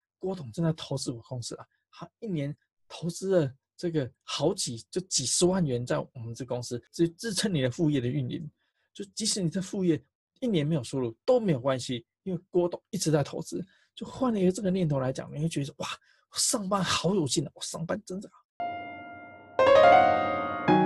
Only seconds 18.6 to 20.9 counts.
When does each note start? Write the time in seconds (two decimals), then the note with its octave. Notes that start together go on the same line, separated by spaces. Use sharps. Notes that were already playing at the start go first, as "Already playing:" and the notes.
Already playing: F5
19.59 C5
19.67 C#5
19.75 D#5
19.83 F5
19.92 F#5
20.68 D#3 F#3 G#5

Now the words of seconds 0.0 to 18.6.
郭董正在投资我公司啊，他一年投资了这个好几就几十万元在我们这公司，支支撑你的副业的运营。就即使你的副业一年没有收入都没有关系，因为郭董一直在投资。就换了一个这个念头来讲，你会觉得哇，我上班好有劲啊，我上班真的